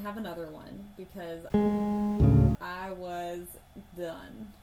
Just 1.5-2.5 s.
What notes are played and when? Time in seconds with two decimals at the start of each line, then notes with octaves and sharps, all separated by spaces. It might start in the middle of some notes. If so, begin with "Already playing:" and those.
1.54 G#3
2.20 D2 A2 C#3